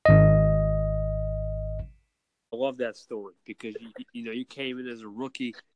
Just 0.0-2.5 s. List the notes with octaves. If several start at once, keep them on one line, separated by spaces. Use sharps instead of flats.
G#1 D#5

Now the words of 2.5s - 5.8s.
love that story because you you know you came in as a rookie.